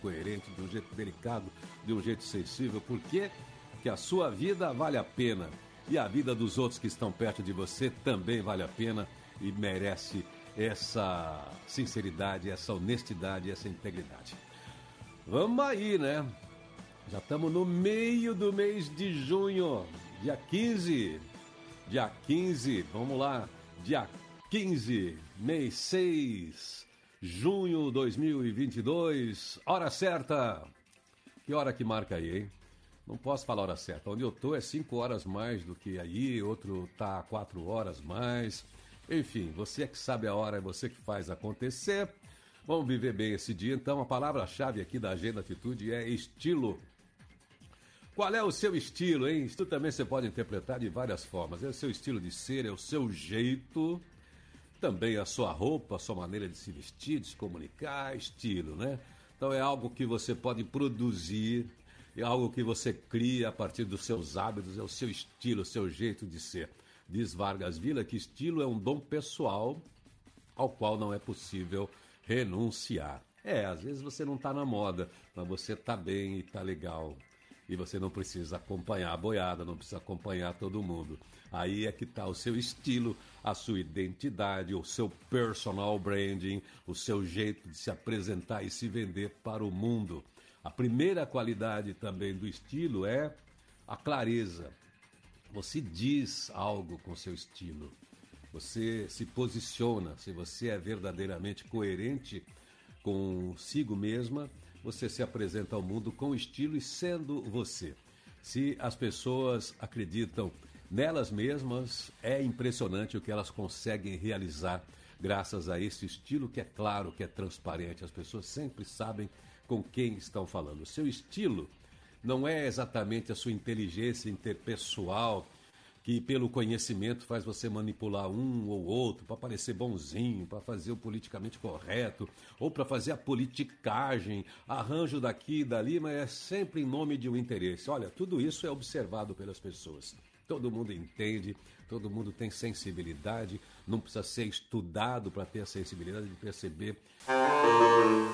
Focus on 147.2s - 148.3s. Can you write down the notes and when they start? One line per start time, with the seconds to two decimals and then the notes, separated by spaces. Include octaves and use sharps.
147.28 C3
147.46 D3
147.63 A#2
147.80 A#2
147.98 A2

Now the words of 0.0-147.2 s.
coerente, de um jeito delicado, de um jeito sensível, porque que a sua vida vale a pena e a vida dos outros que estão perto de você também vale a pena e merece essa sinceridade, essa honestidade, essa integridade. Vamos aí, né? Já estamos no meio do mês de junho, dia 15 dia 15, vamos lá, dia 15, mês 6, junho 2022, hora certa. Que hora que marca aí, hein? Não posso falar hora certa. Onde eu tô é 5 horas mais do que aí, outro tá 4 horas mais. Enfim, você é que sabe a hora, é você que faz acontecer. Vamos viver bem esse dia. Então, a palavra-chave aqui da Agenda Atitude é estilo. Qual é o seu estilo, hein? Isso também você pode interpretar de várias formas. É o seu estilo de ser, é o seu jeito, também a sua roupa, a sua maneira de se vestir, de se comunicar, estilo, né? Então é algo que você pode produzir, é algo que você cria a partir dos seus hábitos, é o seu estilo, o seu jeito de ser. Diz Vargas Villa que estilo é um dom pessoal ao qual não é possível renunciar. É, às vezes você não está na moda, mas você está bem e está legal e você não precisa acompanhar a boiada, não precisa acompanhar todo mundo. Aí é que está o seu estilo, a sua identidade, o seu personal branding, o seu jeito de se apresentar e se vender para o mundo. A primeira qualidade também do estilo é a clareza. Você diz algo com seu estilo. Você se posiciona, se você é verdadeiramente coerente consigo mesma, você se apresenta ao mundo com estilo e sendo você. Se as pessoas acreditam nelas mesmas, é impressionante o que elas conseguem realizar graças a esse estilo que é claro, que é transparente. As pessoas sempre sabem com quem estão falando. O seu estilo não é exatamente a sua inteligência interpessoal que pelo conhecimento faz você manipular um ou outro para parecer bonzinho, para fazer o politicamente correto, ou para fazer a politicagem, arranjo daqui e dali, mas é sempre em nome de um interesse. Olha, tudo isso é observado pelas pessoas. Todo mundo entende, todo mundo tem sensibilidade, não precisa ser estudado para ter a sensibilidade de perceber